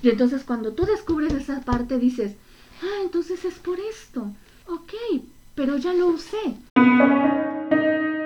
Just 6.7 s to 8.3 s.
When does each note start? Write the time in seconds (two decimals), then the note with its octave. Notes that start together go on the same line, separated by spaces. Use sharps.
6.76 B3
7.00 C#4
7.24 D#4
7.71 D#4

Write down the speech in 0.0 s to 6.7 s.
Y entonces cuando tú descubres esa parte dices, ah, entonces es por esto. Ok, pero ya lo usé,